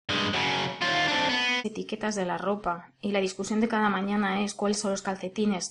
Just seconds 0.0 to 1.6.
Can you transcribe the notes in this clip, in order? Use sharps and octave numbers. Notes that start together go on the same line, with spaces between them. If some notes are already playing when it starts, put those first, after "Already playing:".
G2 G#3
F#2 C#3
D#2 F4
F2 D4
B3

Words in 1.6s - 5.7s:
etiquetas de la ropa y la discusión de cada mañana es cuáles son los calcetines